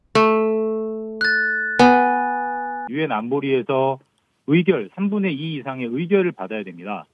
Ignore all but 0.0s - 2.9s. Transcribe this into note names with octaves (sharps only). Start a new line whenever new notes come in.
A3
F#6 A6
B3 G#5